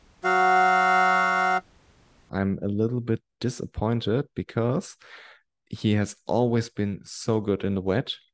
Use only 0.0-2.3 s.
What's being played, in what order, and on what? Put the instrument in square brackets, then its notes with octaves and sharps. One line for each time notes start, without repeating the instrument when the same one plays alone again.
[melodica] F#3 F#4 F5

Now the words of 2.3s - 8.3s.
I'm a little bit disappointed because he has always been so good in the wet